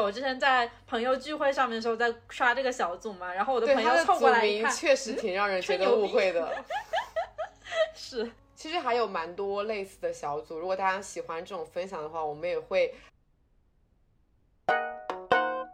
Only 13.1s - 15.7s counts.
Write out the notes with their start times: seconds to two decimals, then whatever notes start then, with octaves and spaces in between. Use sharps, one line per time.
14.69 A#3 G#4 D#5 F#5 G5
15.10 F#3
15.32 A#3 D#4 F4 C5 F#5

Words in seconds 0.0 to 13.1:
我之前在朋友聚会上面的时候在刷这个小组嘛，然后我的朋友凑过来一看，确实挺让人 觉得误会的。是其实还有蛮多类似的小组，如果大家喜欢这种分享的话，我们也会